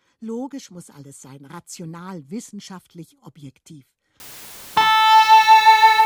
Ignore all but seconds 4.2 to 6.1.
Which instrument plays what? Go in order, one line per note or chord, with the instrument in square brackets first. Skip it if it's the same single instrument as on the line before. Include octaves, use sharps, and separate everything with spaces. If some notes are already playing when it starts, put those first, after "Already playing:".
[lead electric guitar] A4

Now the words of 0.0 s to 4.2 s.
Logisch muss alles sein, rational, wissenschaftlich, objektiv.